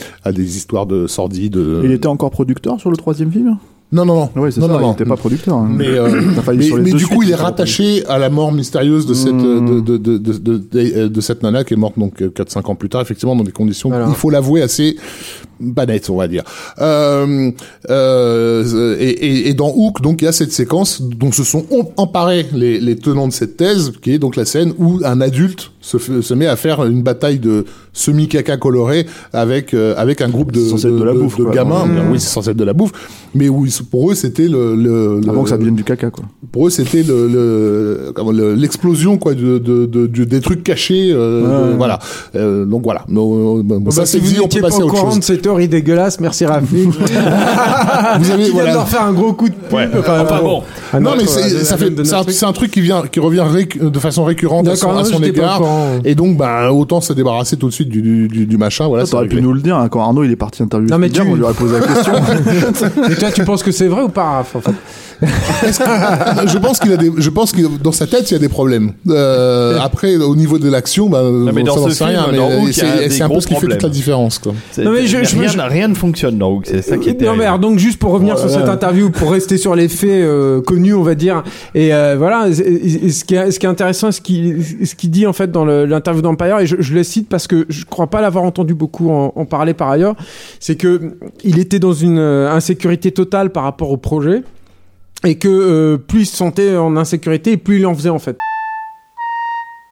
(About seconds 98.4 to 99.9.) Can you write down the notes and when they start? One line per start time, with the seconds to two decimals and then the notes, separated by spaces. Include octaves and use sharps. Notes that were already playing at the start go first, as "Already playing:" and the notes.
Already playing: A5
99.19 A#5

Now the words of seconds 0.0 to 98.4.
à des histoires de sordides. euh. Il était encore producteur sur le troisième film? Non non non Ouais, c'est non ça, non, il non. n'était pas producteur. hein. Mais, euh, il mais, du suites, coup, il est rattaché à la mort mystérieuse de cette Hmm. de, de, de, de, de, de- de cette nana qui est morte donc 4-5 ans plus tard, effectivement dans des conditions, Voilà. il faut l'avouer, assez pas nettes, on va dire. Euh, euh, et, et, et dans Hook, donc il y a cette séquence dont se sont em- emparés les, les tenants de cette thèse, qui est donc la scène où un adulte se, se met à faire une bataille de semi-caca coloré avec euh, avec un groupe de, de bouffe, gamins. Mmh. Oui, c'est censé être de la bouffe, mais où pour eux c'était le, le, le- Avant que ça devienne du caca, quoi. pour eux c'était le, le- l'explosion quoi de, de, de, de- des trucs cachés euh, Ouais. voilà Euh, donc voilà bon, bon, Bon, ça bah, c'est si vous dit on peut pas passer au courant chose de cette théorie dégueulasse, merci Rafi. vous avez voilà leur faire un gros coup de pub. Ouais. Enfin, Enfin bon. non mais c'est, euh, ça fait c'est un, notre c'est un truc qui vient qui revient de façon récurrente à son, à son égard et donc bah autant se débarrasser tout de suite du, du, du, du machin voilà c'est T'aurais pu nous le dire hein, quand Arnaud il est parti interviewer Non, mais tu- on lui aurait posé la question. Et toi, tu penses que c'est vrai ou pas, en fait? Je pense qu'il a des je pense que dans sa tête il y a des problèmes. Euh, après au niveau de l'action bah mais dans ça, ce film, rien mais Hook, il y a c'est, un peu gros ce qui fait toute la différence quoi. Non, mais je- je- rien, je- rien ne fonctionne dans Hook, c'est ça qui est Non mais alors, donc juste pour revenir sur cette interview, pour rester sur les faits euh, connus, on va dire. Et euh, voilà, et- et ce qui est, ce qui est intéressant, ce qui ce qu'il dit en fait dans le- l'interview d'Empire, et je, le cite parce que je crois pas l'avoir entendu beaucoup en, en parler par ailleurs, c'est que il était dans une euh, insécurité totale par rapport au projet. Et que euh, plus il se sentait en insécurité, plus il en faisait en fait,